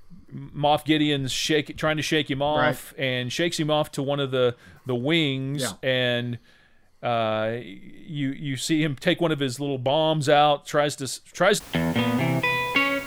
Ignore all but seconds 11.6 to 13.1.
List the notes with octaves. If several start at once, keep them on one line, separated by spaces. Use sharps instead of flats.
E2
A#2 B3
C3 E3
B4
C#4 C#5